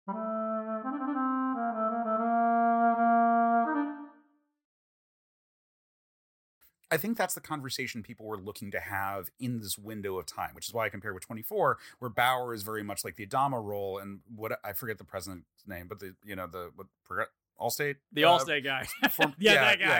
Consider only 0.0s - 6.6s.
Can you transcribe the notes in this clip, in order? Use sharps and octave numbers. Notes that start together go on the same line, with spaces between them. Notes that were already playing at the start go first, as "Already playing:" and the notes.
G3
A3
C4
D4
C4
D4
C4
A#3
A3
A#3
A3
A#3
A#3
D#4
D4